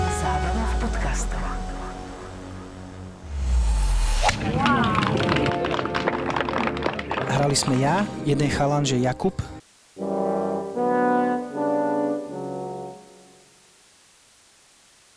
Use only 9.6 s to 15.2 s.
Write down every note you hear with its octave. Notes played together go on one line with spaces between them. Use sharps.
F#2 E3 G3
D2 D3 F#3 B3
C#3 G3 B3 D4
C#2 C#3 F#3